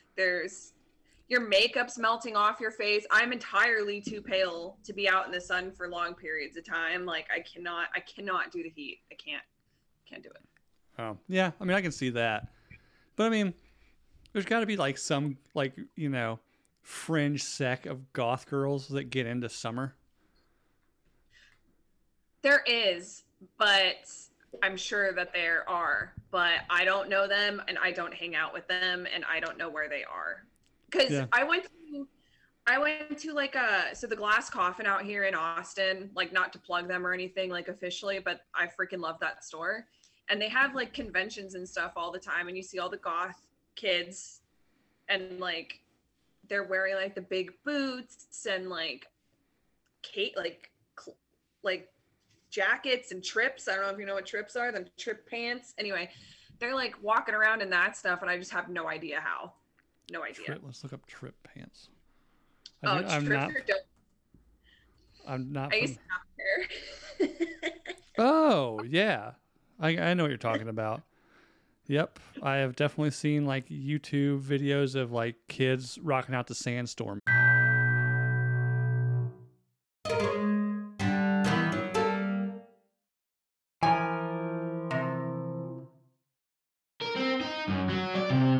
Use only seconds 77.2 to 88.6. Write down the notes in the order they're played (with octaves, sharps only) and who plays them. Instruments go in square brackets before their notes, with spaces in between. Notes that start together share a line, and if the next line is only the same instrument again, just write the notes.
[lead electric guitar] B1 [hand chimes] G6 B6
[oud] A#4 D#5
G#3 C#5
D3 G3
D#3 E3 B3
F#3
G3 A#3 A4
[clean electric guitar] E3 F3 A#4 [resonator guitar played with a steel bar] G#5
[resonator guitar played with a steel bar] C3
[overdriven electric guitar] A#4
C4
D#4
F#2
F#3
D5
C3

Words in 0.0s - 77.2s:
There's your makeup's melting off your face. I'm entirely too pale to be out in the sun for long periods of time. Like I cannot I cannot do the heat. I can't can't do it. Oh. Yeah, I mean I can see that. But I mean there's got to be like some like, you know, fringe sect of goth girls that get into summer. There is, but I'm sure that there are, but I don't know them and I don't hang out with them and I don't know where they are because yeah. I went to I went to like a so the Glass Coffin out here in Austin, like not to plug them or anything like officially, but I freaking love that store. And they have like conventions and stuff all the time, and you see all the goth kids, and like they're wearing like the big boots and like Kate like cl- like jackets and trips. I don't know if you know what trips are, them trip pants. Anyway, they're like walking around in that stuff, and I just have no idea how. No idea. Trip, let's look up trip pants. I oh, I'm not. I'm not. I used to have oh yeah, I I know what you're talking about. Yep, I have definitely seen like YouTube videos of like kids rocking out to Sandstorm